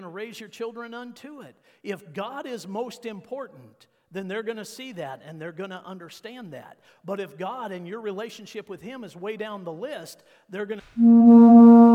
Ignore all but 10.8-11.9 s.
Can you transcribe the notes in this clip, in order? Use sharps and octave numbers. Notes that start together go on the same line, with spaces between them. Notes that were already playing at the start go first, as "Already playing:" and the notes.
A#3
A#3
A#3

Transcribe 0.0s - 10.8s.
to raise your children unto it. If God is most important, then they're going to see that and they're going to understand that. But if God and your relationship with Him is way down the list, they're going